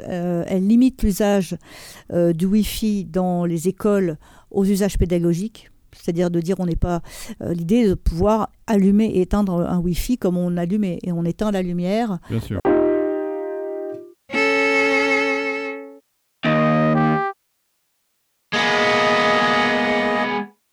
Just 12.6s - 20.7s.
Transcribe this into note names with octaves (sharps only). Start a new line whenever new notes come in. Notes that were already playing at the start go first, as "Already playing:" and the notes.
D#4 F4 G4
C#4 A4
D#2 D#5
G4
G#3 A#3 B3 G#4 D#5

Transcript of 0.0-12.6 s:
Euh, elle limite l'usage du Wi-Fi dans les écoles aux usages pédagogiques. C'est-à-dire de dire on n'est pas euh, l'idée de pouvoir allumer et éteindre un Wi-Fi comme on allume et et on éteint la lumière Bien sûr.